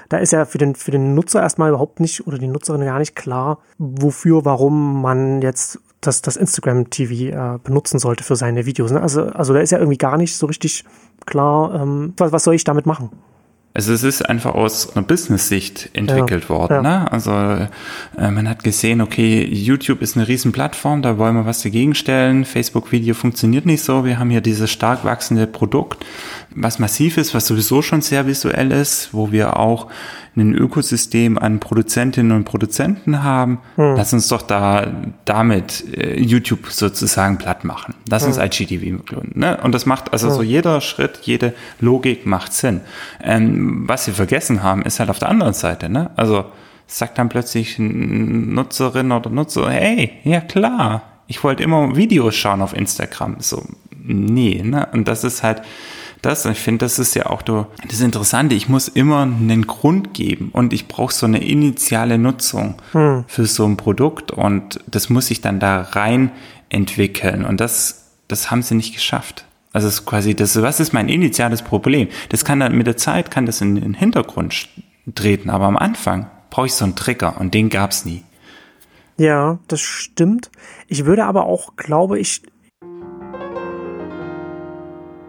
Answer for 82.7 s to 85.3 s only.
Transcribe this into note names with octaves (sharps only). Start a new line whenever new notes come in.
F3
C2
C2
C5
F3 C#5
A#4
C5
F2
A#4
F2 G#4
F2 D#4
F4
D#3 D#4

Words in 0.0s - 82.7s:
Da ist ja für den, für den Nutzer erstmal überhaupt nicht oder die Nutzerin gar nicht klar, wofür, warum man jetzt das, das Instagram TV äh, benutzen sollte für seine Videos. Ne? Also, also da ist ja irgendwie gar nicht so richtig klar, ähm, was, was soll ich damit machen? Also es ist einfach aus einer Business-Sicht entwickelt ja, worden. Ja. Ne? Also äh, man hat gesehen, okay, YouTube ist eine riesen Plattform, da wollen wir was dagegen stellen. Facebook-Video funktioniert nicht so. Wir haben hier dieses stark wachsende Produkt, was massiv ist, was sowieso schon sehr visuell ist, wo wir auch ein Ökosystem an Produzentinnen und Produzenten haben. Hm. Lass uns doch da damit äh, YouTube sozusagen platt machen. Lass hm. uns IGTV gründen. Ne? Und das macht also hm. so jeder Schritt, jede Logik macht Sinn. Ähm, was wir vergessen haben, ist halt auf der anderen Seite. Ne? Also sagt dann plötzlich Nutzerin oder Nutzer, hey, ja klar, ich wollte immer Videos schauen auf Instagram. So, nee, ne? Und das ist halt, das. Ich finde, das ist ja auch das Interessante. Ich muss immer einen Grund geben und ich brauche so eine initiale Nutzung hm. für so ein Produkt und das muss ich dann da rein entwickeln und das, das haben sie nicht geschafft. Also es ist quasi das, was ist mein initiales Problem? Das kann dann mit der Zeit, kann das in den Hintergrund treten, aber am Anfang brauche ich so einen Trigger und den gab es nie. Ja, das stimmt. Ich würde aber auch, glaube ich,